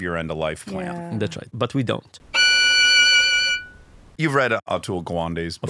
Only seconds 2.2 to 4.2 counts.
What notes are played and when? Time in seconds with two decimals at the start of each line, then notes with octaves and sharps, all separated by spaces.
2.36 F#6 D7